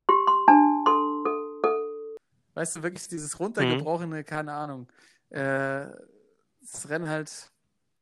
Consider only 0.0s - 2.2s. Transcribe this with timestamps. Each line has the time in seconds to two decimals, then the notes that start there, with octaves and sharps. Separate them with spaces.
0.09 G4 C6
0.27 C6
0.48 D4 A5
0.86 A4 C6
1.25 A4
1.64 A4